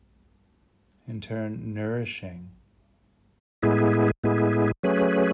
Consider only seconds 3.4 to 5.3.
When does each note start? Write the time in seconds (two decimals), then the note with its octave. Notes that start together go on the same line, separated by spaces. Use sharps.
3.63 A2 G#3 B3 E4 G#4
4.24 A2 G#3 B3 E4 G#4
4.83 F#3 A3 C#4 G#4 B4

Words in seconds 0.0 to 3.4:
in turn, nourishing